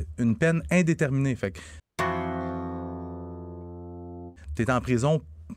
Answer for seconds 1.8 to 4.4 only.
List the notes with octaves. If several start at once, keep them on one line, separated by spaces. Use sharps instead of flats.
F2 E3 F#4 C5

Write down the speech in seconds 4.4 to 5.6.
tu es en prison,